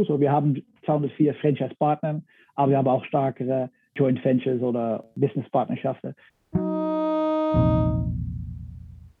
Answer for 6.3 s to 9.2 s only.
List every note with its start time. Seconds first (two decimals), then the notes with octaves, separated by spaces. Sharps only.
6.55 F#3 D#4
7.54 E1 A#1 C3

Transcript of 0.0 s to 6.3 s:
So, wir haben 204 Franchise Partner, aber wir haben auch stärkere Joint Ventures oder Business Partnerschaften.